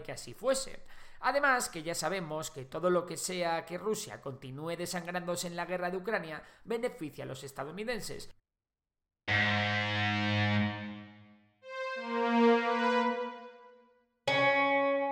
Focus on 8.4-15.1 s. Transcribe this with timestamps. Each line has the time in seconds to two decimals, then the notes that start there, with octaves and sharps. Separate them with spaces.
9.29 G#2
11.62 C5
11.95 A#3
12.54 B4
14.28 C#4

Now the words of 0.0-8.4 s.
que así fuese. Además, que ya sabemos que todo lo que sea que Rusia continúe desangrándose en la guerra de Ucrania beneficia a los estadounidenses.